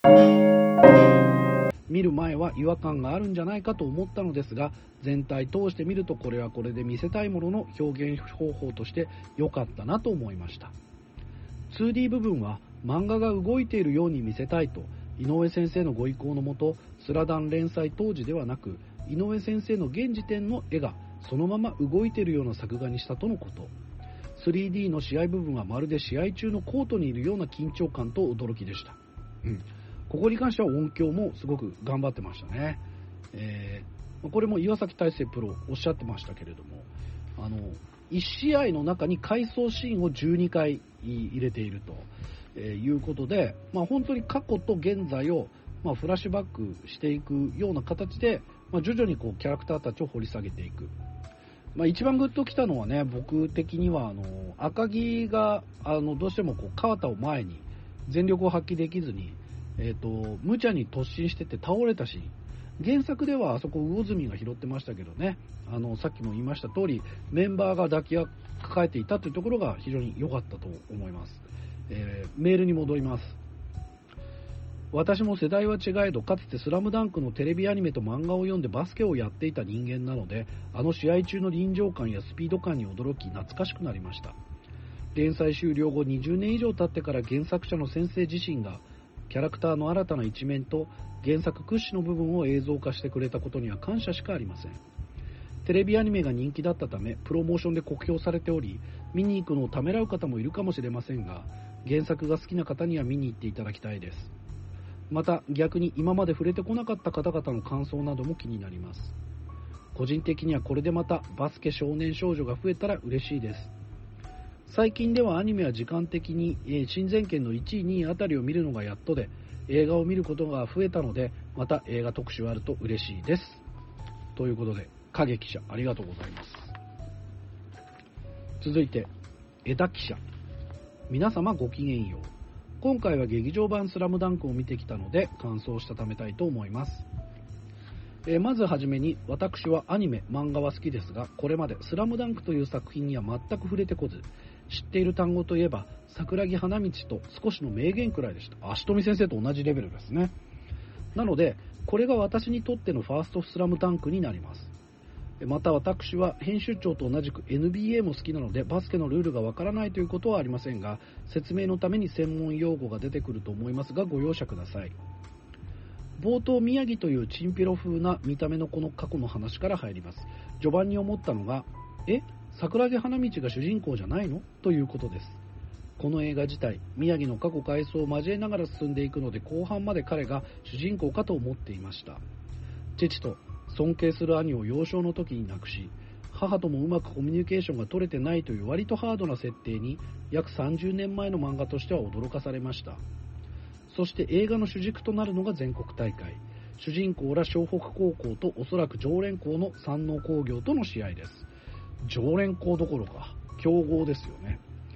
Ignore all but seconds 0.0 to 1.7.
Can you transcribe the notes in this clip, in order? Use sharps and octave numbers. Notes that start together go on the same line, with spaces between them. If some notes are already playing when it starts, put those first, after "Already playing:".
D#3 G#3 D#4 C#5 F5
F5
C3 D#3 F#3 C#4 C5 D#5